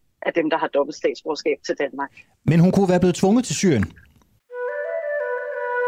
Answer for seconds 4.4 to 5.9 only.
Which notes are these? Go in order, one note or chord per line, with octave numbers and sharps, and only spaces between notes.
B4
D5
E5
D5
B4
D5
B4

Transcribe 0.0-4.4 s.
af dem, der har dobbelt statsborgerskab til Danmark. Men hun kunne være blevet tvunget til Syrien.